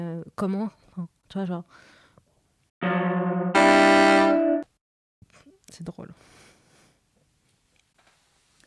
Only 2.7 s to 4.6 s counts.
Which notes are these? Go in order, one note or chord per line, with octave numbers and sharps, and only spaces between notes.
F3 F#3
G3 D4 E4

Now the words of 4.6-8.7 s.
C'est drôle.